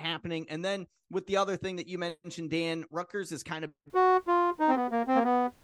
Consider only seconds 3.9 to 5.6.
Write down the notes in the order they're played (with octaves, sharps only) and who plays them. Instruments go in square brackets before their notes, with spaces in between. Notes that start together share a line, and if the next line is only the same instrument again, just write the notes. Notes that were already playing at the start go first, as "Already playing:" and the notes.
[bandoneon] F#4
F4
D#4
C4
B3
A#3
C4
A#3
B3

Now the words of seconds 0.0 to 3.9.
happening. And then with the other thing that you mentioned, Dan, Rutgers has kind of